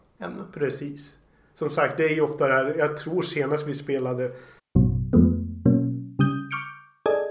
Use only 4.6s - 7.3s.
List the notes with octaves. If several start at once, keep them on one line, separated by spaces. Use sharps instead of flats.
A1 F#2 B2 F#3
F2 F3 G#3 A3 B3
B2 F#3 A#3 C#4
C#3 G3 D#6 G6
C#6 D6 F6 G6 C#7 D7
G#4 A4 D5 D#5 G#6